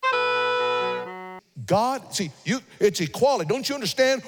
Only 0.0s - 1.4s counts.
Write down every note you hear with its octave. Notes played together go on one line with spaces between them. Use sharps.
C5
B2 A4 B4
B2
B2
F#3
F#3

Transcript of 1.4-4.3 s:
God, see, you it's equality. Don't you understand?